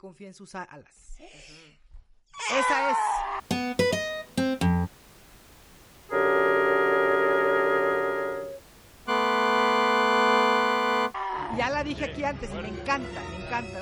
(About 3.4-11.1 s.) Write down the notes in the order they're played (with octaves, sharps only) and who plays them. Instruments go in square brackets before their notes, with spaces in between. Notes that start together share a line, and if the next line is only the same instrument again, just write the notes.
[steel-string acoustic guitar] B3
B4
D#5
C4
F2
[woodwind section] F#2 D3 G4 G#4 A#4 C#5
[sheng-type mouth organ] A3 B3 C6 D6 F#6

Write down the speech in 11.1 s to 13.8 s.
Ya la dije aquí antes y me encanta, me encanta.